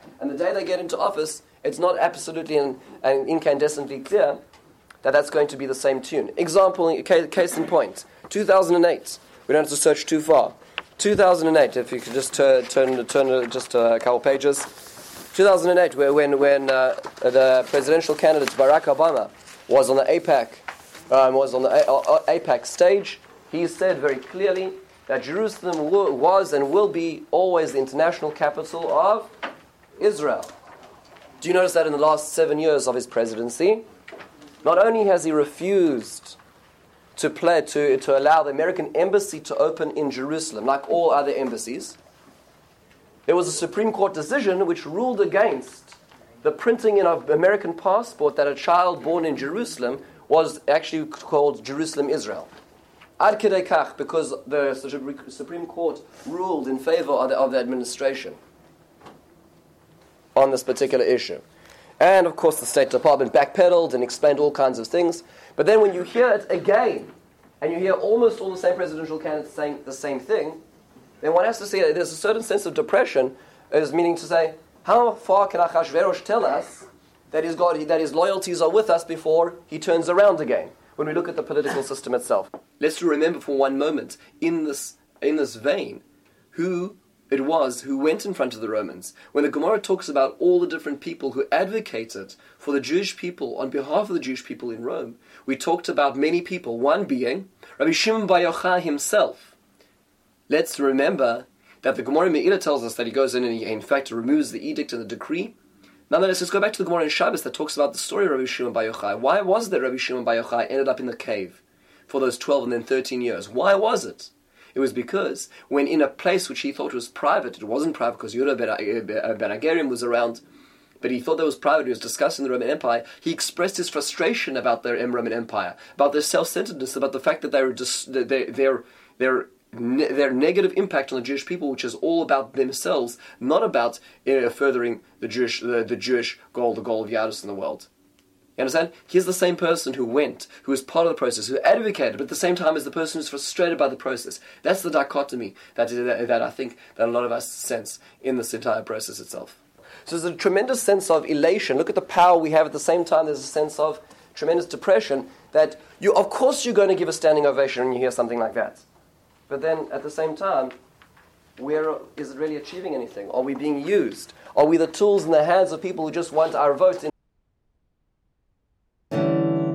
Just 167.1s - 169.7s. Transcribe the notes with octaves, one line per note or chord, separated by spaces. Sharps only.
D3 E3 G3 A3 C#4